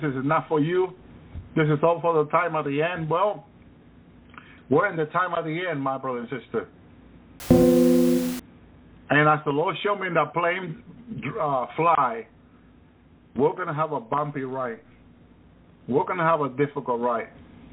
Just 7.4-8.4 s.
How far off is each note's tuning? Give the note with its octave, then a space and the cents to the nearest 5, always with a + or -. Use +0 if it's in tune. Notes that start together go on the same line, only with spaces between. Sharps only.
F3 +0 B3 +25